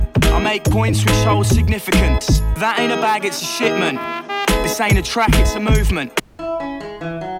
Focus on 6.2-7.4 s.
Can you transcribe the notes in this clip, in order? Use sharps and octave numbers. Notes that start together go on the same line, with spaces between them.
E4
C#4
G#3
E3
F#3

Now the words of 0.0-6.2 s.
I make points which hold significance. That ain't a bag, it's a shipment. This ain't a track, it's a movement.